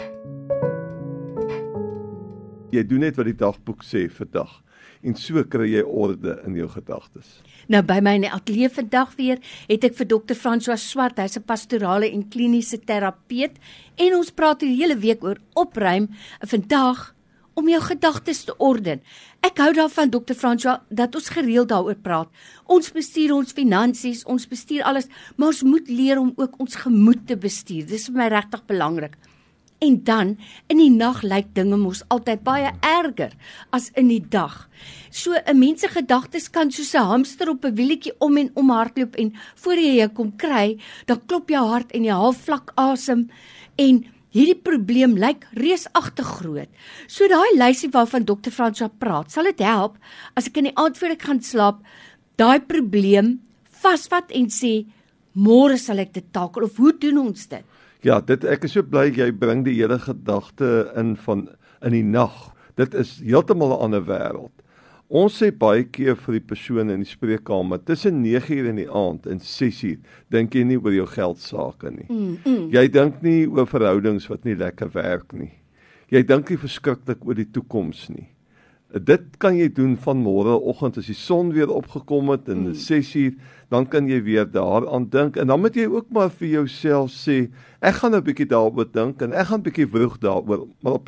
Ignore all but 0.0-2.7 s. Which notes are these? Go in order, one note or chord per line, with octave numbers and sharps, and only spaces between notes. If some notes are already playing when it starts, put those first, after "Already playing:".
Already playing: A3 C#5
C#3
C#5
E3 B4
C#3
A3 A4
G#2 G#4
F#3